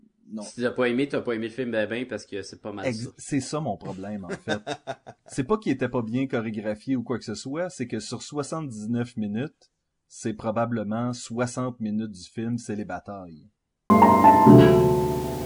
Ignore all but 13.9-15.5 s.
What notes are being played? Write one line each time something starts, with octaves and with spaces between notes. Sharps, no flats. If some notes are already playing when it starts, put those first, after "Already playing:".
Already playing: G2 A3 C6
A#5
A5
D2 C3 F3 A3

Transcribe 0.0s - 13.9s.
non. Si tu l'as pas aimé, t'as pas aimé le film ben ben parce que c'est pas mal Ex- ça. C'est ça mon problème, en fait. c'est pas qu'il était pas bien chorégraphié ou quoi que ce soit, c'est que sur 79 minutes, c'est probablement 60 minutes du film, c'est les batailles.